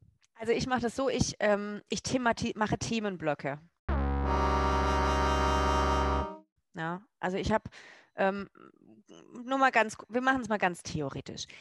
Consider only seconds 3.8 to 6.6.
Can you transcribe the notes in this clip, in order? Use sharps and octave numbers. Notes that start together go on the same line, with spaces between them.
C#2
F#3 G3 D#4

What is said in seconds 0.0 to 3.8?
Also ich mache das so, ich, ähm, ich mache Themenblöcke.